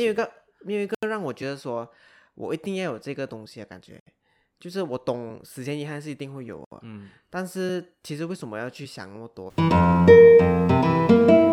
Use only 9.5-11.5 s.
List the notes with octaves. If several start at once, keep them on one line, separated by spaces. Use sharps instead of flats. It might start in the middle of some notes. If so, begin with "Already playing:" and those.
E3
F2
A#4
F2
C3
E3
A#3
E4